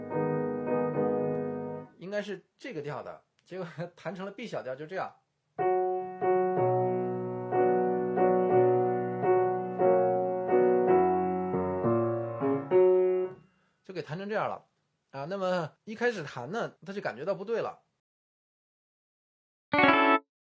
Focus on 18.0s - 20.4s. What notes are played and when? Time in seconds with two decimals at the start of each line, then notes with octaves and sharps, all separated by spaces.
19.74 D4
19.78 F#4
19.83 C#4
19.88 E4
19.93 A4